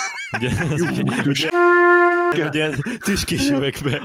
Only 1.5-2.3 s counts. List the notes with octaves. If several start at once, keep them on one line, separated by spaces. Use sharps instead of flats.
F4
F4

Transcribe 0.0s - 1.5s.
Ugye, tüske.